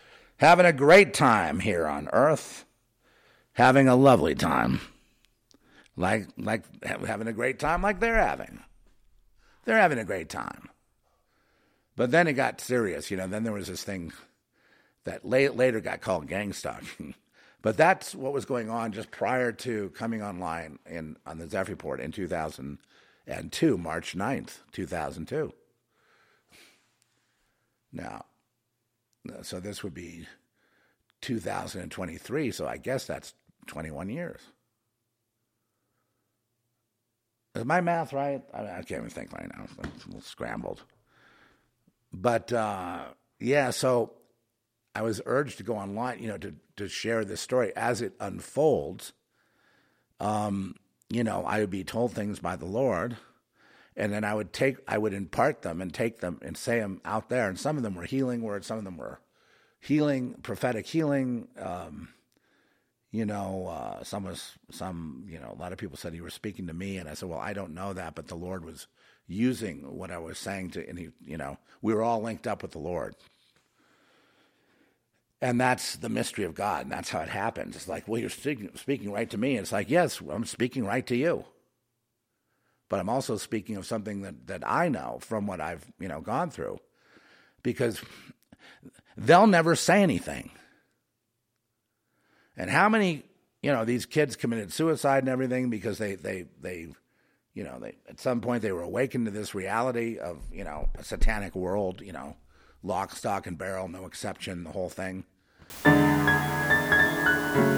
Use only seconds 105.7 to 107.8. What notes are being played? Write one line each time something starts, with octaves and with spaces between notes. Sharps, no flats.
E2 D3 G#3 D4 A6
G#6
A6
G#6
A6
F#6
C#3 F#3 A3